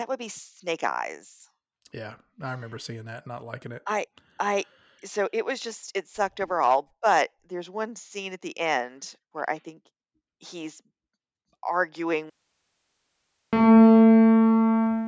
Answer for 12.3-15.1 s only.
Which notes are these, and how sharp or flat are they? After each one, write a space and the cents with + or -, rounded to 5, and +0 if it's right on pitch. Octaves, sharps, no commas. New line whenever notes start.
A3 +30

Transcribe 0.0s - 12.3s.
that would be Snake Eyes. Yeah, I remember seeing that, not liking it. I I so it was just it sucked overall, but there's one scene at the end where I think he's arguing